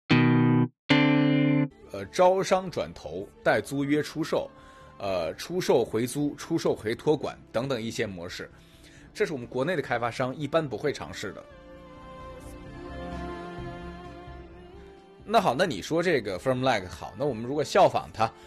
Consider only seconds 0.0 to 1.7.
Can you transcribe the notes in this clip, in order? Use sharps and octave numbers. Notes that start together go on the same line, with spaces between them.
B2 D#3
D3 C4 D4